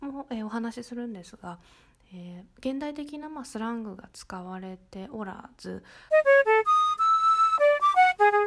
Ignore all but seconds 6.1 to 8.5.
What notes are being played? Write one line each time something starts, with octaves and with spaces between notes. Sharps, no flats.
D#5
C#5
A4
D#6
E6
D5
D6
F#5
G#4
G#4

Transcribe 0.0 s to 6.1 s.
えお話しするんですが、えー、現代的な、まあ、スラングが使われておらず